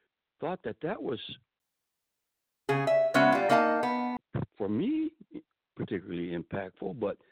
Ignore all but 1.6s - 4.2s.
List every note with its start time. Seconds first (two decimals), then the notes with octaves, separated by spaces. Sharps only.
2.69 C#3 G#4
2.87 E5
3.14 C#3 G#3 B3 C#4 F#4 E5
3.32 G3 F4
3.49 A#3 D#4 D#5 F5 A5
3.83 B3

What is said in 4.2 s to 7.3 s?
for me particularly impactful, but